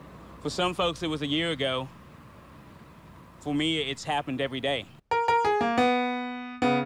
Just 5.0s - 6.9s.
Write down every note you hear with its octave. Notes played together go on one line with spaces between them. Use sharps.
A#4
A#4
G#4
A#3
B3
C#3 B3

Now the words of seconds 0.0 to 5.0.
for some folks, it was a year ago. For me, it's happened every day.